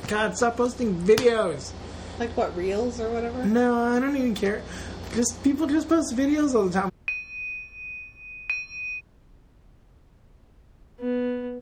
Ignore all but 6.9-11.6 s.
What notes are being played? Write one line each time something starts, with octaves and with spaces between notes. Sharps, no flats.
D#7
D#7
B3